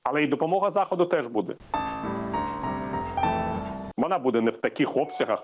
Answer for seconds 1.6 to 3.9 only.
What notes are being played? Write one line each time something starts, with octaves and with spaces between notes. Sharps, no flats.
A1 A5
A2 G3
D2 A#5
C3 G3 A#5
F1 A#5
G5
F2 E3 A3 A5
C2